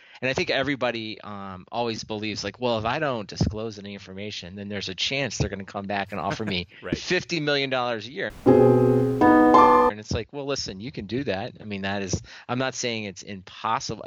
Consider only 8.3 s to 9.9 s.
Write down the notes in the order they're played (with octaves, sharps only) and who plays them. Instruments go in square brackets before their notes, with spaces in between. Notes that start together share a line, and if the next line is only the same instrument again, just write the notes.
[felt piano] B2 C4 G#4
[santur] B3 [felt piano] D#4
[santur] A5 [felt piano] C6 D6